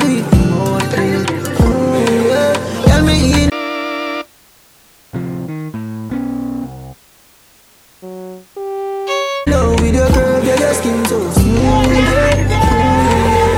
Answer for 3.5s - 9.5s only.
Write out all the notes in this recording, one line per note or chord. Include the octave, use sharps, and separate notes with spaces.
D4 E4 A#4 D5 F5 D6
D1 C3 F3
D#3
A2
B1 B3 C#4
C2
F#3
G4
C#5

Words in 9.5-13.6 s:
know